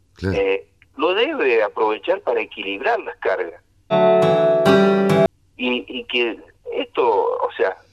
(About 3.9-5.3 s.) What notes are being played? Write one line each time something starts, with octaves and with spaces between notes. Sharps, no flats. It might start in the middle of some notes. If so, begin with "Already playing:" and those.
Already playing: D3 F#3 A3
E3
G3 C#4 G4
E3